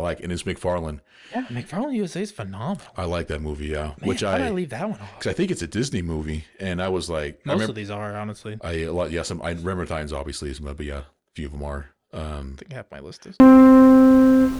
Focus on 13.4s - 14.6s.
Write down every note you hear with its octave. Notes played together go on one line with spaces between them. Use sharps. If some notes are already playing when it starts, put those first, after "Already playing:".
Already playing: C4